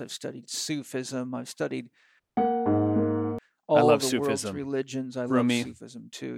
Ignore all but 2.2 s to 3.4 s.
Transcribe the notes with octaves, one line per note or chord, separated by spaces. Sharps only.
A#3 F#5
G#2
A#3